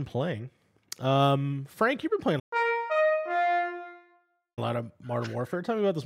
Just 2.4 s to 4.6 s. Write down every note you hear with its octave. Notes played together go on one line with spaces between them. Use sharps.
A#4
D#5
F4